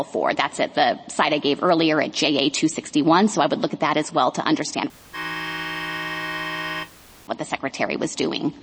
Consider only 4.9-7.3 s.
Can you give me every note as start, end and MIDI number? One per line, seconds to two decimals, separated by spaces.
5.13 6.82 52
5.13 6.82 63
5.13 6.82 66
5.13 6.82 75
5.13 6.82 84
5.13 6.82 92